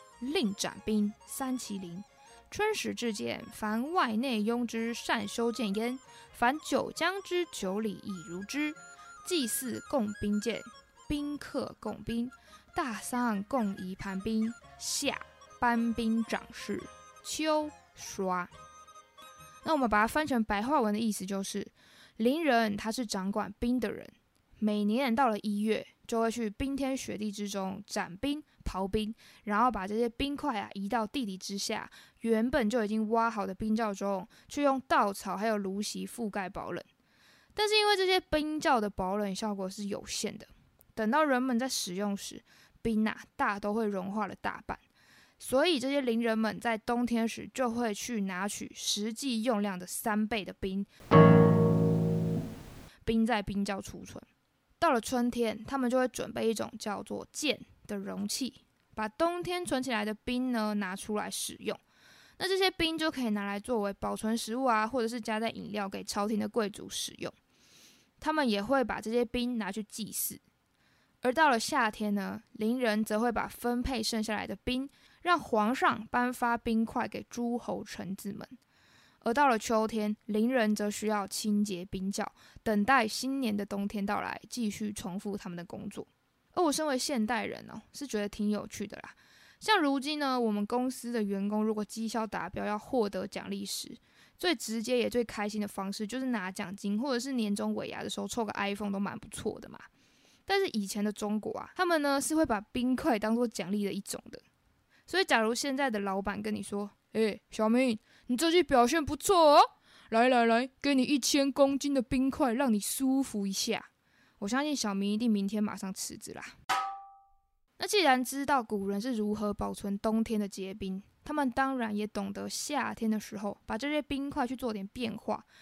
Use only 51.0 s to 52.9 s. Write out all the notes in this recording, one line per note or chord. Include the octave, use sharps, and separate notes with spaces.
A1 F#2 D#3 F#3 C#5